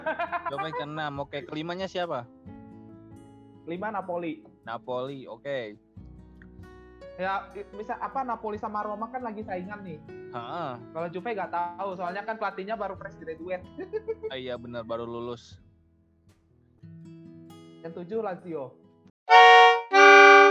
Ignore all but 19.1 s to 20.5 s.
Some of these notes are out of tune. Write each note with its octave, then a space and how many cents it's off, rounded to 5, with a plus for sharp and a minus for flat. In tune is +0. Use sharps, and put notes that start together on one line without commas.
A#4 +0 C#5 +0 F#5 +0
D4 -20 G4 +40 G5 +0